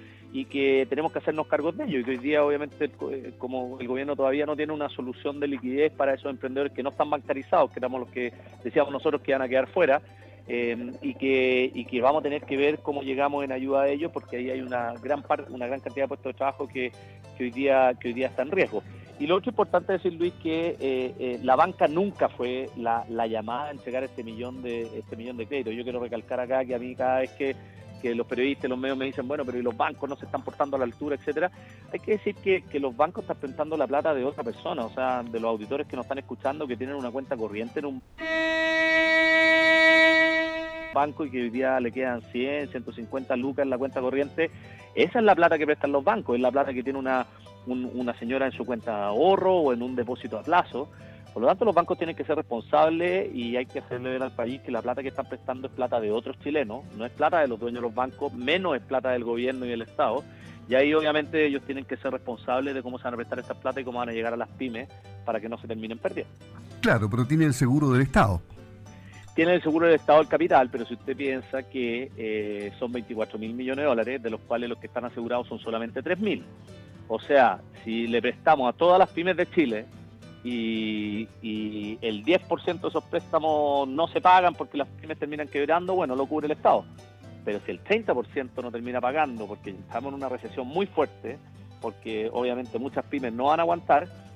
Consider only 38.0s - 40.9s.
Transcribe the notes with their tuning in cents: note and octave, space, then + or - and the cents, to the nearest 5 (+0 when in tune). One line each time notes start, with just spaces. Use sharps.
E4 -40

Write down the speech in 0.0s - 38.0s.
y que tenemos que hacernos cargo de ellos. Y que hoy día, obviamente, eh, como el gobierno todavía no tiene una solución de liquidez para esos emprendedores que no están bancarizados, que éramos los que decíamos nosotros que iban a quedar fuera, eh, y, que, y que vamos a tener que ver cómo llegamos en ayuda a ellos porque ahí hay una gran parte, una gran cantidad de puestos de trabajo que, que, hoy día que hoy día está en riesgo. Y lo otro importante decir, Luis, que eh, eh, la banca nunca fue la, la, llamada a entregar este millón de este millón de créditos. Yo quiero recalcar acá que a mí cada vez que que los periodistas, los medios me dicen, bueno, pero y los bancos no se están portando a la altura, etcétera. Hay que decir que, que los bancos están pensando la plata de otra persona, o sea, de los auditores que nos están escuchando, que tienen una cuenta corriente en un